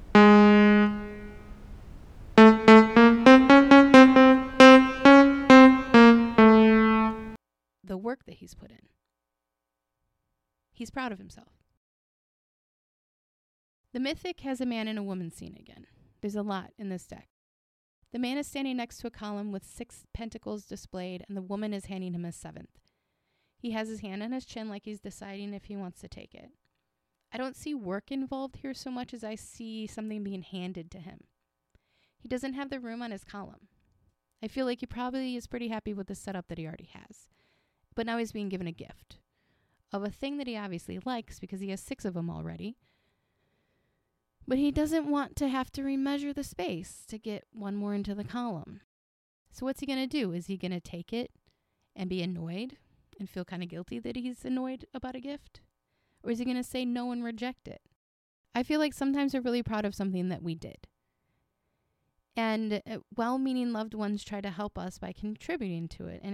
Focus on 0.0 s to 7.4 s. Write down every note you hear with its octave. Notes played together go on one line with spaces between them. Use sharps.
G#3
A3
A3
A#3
C4
C#4
C#4
C4
C4
C4
C#4
C4
A#3
A3